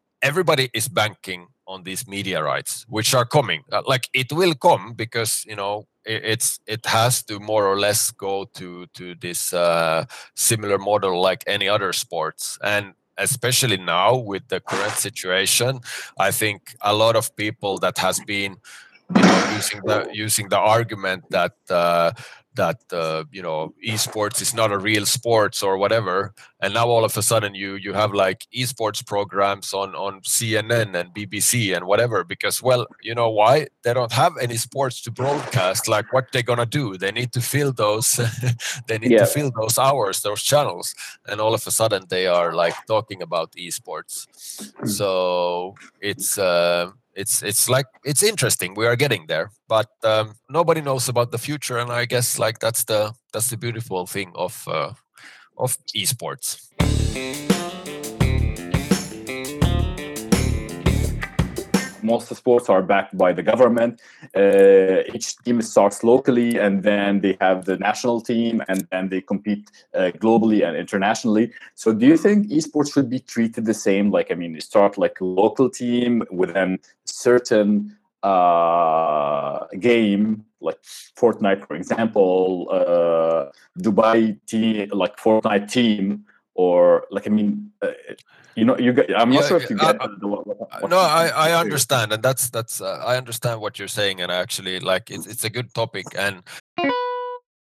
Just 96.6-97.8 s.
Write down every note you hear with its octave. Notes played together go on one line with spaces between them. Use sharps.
F4
C#4
B4